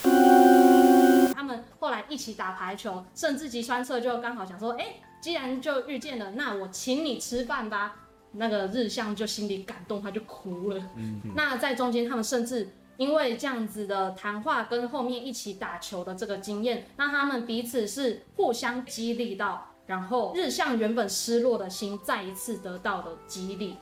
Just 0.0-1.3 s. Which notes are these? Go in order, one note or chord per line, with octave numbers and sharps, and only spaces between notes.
C4 C#4 F4 F#4 F#5 G5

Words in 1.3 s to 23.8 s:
他们后来一起打排球，甚至吉川彻就刚好想说，哎，既然就遇见了，那我请你吃饭吧。那个日向就心里感动，他就哭了。嗯，那在中间，他们甚至因为这样子的谈话跟后面一起打球的这个经验，让他们彼此是互相激励到，然后日向原本失落的心再一次得到了激励。